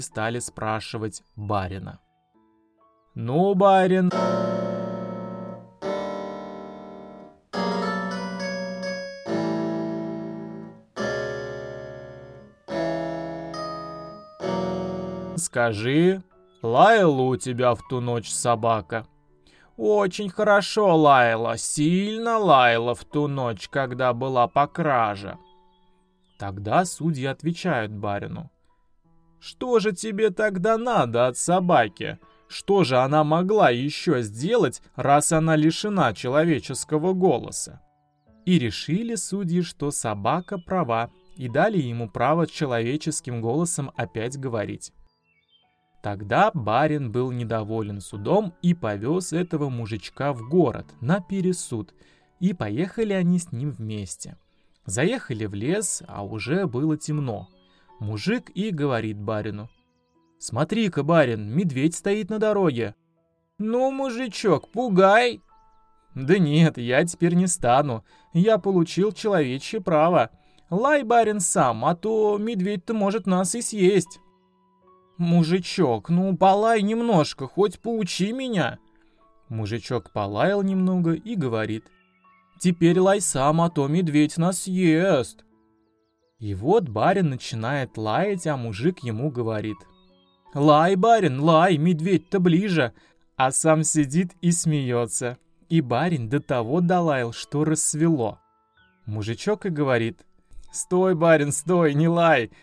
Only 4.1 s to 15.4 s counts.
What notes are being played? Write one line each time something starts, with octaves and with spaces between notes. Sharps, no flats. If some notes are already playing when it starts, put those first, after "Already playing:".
A#1 A#2 F#3 A3 C4 A#4
D#2 D3 G3
B1 B2 G3 A#3 G#4
A#4
A4
B4
C#5
C#5
A1 A2 E3 G3
C#2 B2 G#3 C#4 D5
C#2 C#3 E3
D#5
E2 B2 F#3 A#3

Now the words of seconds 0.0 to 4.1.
стали спрашивать барина. «Ну, барин,